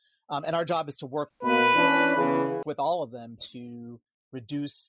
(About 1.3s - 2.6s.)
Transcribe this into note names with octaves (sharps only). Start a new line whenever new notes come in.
B2 A#3 B4
E3 C#4 D4
C#3 E3 B3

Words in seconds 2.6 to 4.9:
with all of them to reduce